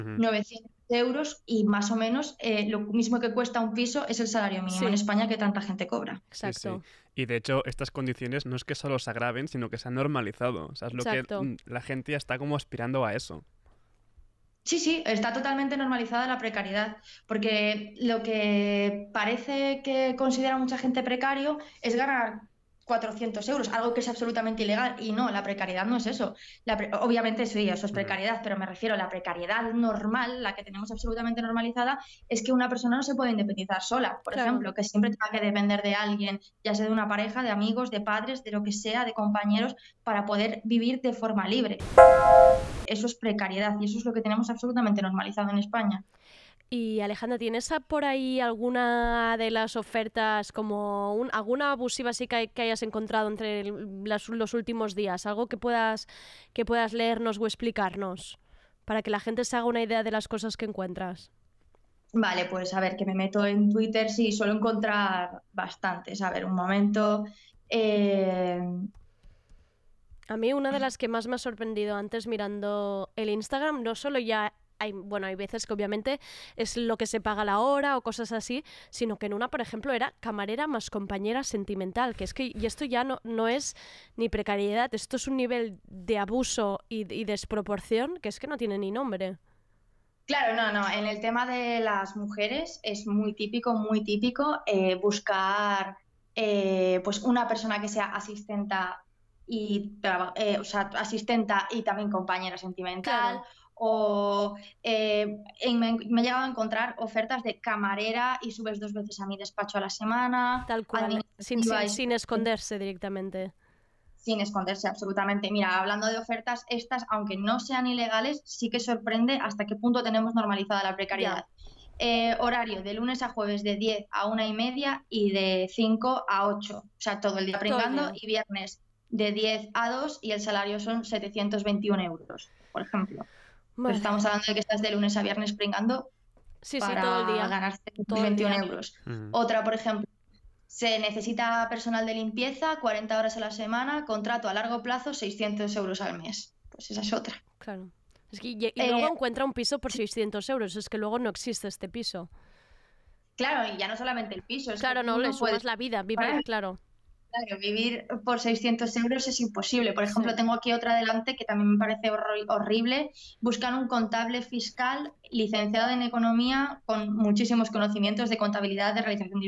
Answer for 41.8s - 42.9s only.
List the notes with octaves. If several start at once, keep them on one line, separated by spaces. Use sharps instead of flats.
C5 E5 F5 G#5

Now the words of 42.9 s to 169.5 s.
Eso es precariedad y eso es lo que tenemos absolutamente normalizado en España. Y Alejandra, ¿tienes por ahí alguna de las ofertas, como un- alguna abusiva sí que, hay- que hayas encontrado entre el- las- los últimos días? Algo que puedas, que puedas leernos o explicarnos, para que la gente se haga una idea de las cosas que encuentras. Vale, pues a ver, que me meto en Twitter, sí, suelo encontrar bastantes. A ver, un momento. Eh, A mí una de las que más me ha sorprendido antes mirando el Instagram, no solo ya hay, bueno, hay veces que obviamente es lo que se paga la hora o cosas así, sino que en una, por ejemplo, era camarera más compañera sentimental, que es que, y esto ya no, no es ni precariedad, esto es un nivel de abuso y, y desproporción que es que no tiene ni nombre. Claro, no, no. En el tema de las mujeres es muy típico, muy típico eh, buscar eh, pues una persona que sea asistenta y eh, o sea, asistenta y también compañera sentimental. Claro. O eh, en- me, me he llegado a encontrar ofertas de camarera y subes dos veces a mi despacho a la semana. Tal cual, sin, esconderse directamente. sin esconderse absolutamente. Mira, hablando de ofertas, estas, aunque no sean ilegales, sí que sorprende hasta qué punto tenemos normalizada la precariedad. Eh, horario de lunes a jueves de 10 a 1 y media y de 5 a 8. O sea, todo el día pringando y viernes de 10 a 2 y el salario son 721 euros, por ejemplo. Pues estamos hablando de que estás de lunes a viernes pringando Sí, sí, para todo el día. ganar Todo el 721 día. euros. Ujú. Otra, por ejemplo, se necesita personal de limpieza, 40 horas a la semana, contrato a largo plazo, 600 euros al mes. Pues esa es otra. Claro. Es que, y, y Eh, luego encuentra un piso por 600 euros, es que luego no existe este piso. Claro, y ya no solamente el piso, es Claro, que no, le puedes- sumas la vida, vivir, Claro. claro. Claro, vivir por 600 euros es imposible. Por ejemplo, Sí. tengo aquí otra adelante que también me parece horri- horrible. Buscan un contable fiscal licenciado en economía con muchísimos conocimientos de contabilidad, de realización de